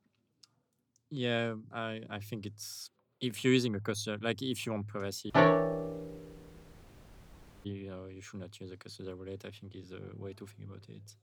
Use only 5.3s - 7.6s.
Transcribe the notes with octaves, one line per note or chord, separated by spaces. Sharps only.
E3 D4 G4 A#4 C#5 D5